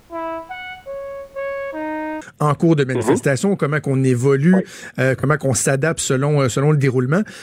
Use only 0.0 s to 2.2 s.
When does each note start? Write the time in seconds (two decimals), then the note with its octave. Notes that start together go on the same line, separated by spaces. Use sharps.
0.12 E4
0.50 F#5
0.87 C#5
1.36 C#5
1.73 D#4